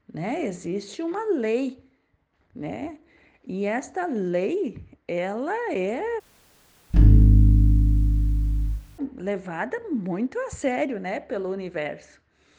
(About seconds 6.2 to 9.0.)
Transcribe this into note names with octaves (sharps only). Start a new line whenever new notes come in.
G#1 D4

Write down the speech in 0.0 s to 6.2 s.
né? Existe uma lei, né? E esta lei, ela é